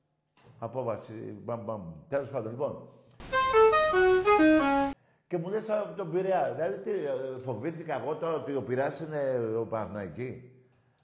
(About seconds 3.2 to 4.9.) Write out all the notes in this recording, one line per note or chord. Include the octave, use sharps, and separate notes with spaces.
C5
A4
D#5
F#4
G#4
D#4
C#4